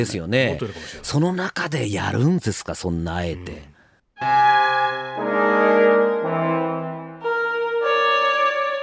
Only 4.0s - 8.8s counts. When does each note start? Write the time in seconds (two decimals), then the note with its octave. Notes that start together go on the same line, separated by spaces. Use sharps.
4.21 C3 G#5
5.18 G#3 A#3 D4 D#4 G#4 A#4
6.22 E3 C4
7.22 A#4
7.83 C#5 D5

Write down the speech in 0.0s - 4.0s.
ですよね。その中でやるんですか、そんなあえて。